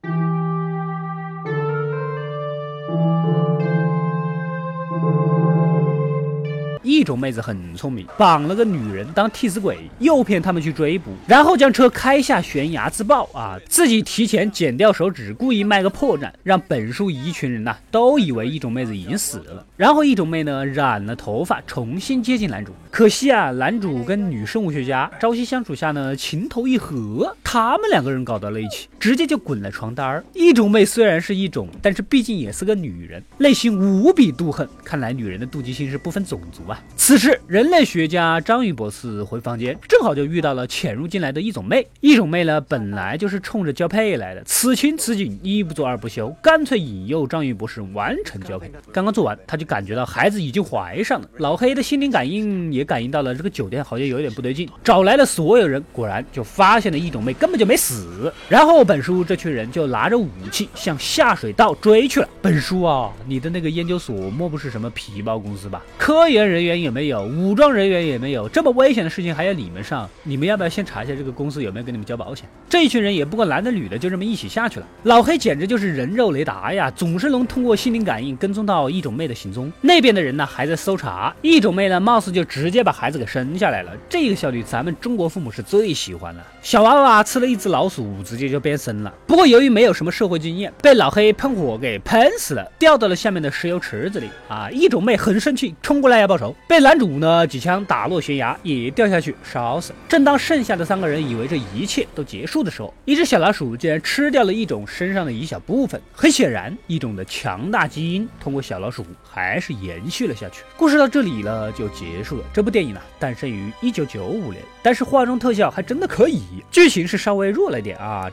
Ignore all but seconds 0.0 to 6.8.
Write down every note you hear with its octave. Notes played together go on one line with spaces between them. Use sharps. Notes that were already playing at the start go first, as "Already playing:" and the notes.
E3 G4
D3 A4
A#4
C5
D5
E3
D3 F3
E3 C5
E3
D3
E3
E3 G3
E3
D3
D5